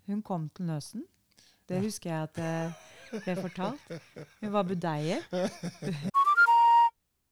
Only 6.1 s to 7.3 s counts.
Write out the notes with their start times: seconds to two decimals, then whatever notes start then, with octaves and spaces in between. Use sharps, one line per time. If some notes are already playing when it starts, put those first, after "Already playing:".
6.15 C#6
6.26 D6
6.36 F6
6.47 A#5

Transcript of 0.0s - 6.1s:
Hun kom til Nøsen. Det Ja. husker jeg at det ble fortalt. Hun var budeie